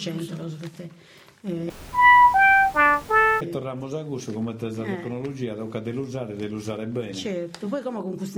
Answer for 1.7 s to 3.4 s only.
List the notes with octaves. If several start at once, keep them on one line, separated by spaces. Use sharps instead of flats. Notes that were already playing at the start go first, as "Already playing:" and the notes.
B5
G5
D4
A4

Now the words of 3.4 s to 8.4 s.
E torniamo a gusto come te la Eh. tecnologia, tocca dell'usare e dell'usare bene. Certo, poi come con questa